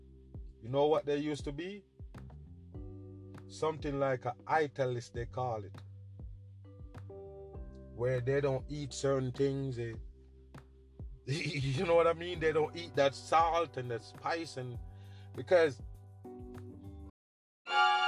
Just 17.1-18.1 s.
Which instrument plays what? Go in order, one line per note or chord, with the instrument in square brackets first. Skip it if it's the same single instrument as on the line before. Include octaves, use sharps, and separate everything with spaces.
[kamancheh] F#4 G#5 [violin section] F#5 D6 F6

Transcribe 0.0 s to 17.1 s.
You know what they used to be? Something like a italist they call it where they don't eat certain things. They, eh? you know what I mean? They don't eat that salt and that spice, and because